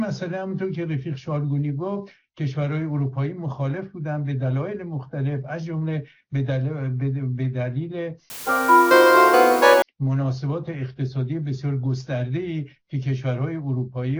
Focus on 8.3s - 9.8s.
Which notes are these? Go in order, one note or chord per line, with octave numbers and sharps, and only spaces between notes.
C4 A#4 D5 F5
F4 B5
D#4 F#4 C5 F5
A3 F#4 F5
B3 E4
B4 C#5 D5 G#5 A#5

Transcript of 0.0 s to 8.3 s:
مسئله همونطور که رفیق شالگونی گفت کشورهای اروپایی مخالف بودن به دلایل مختلف از جمله به دلیل, به دلیل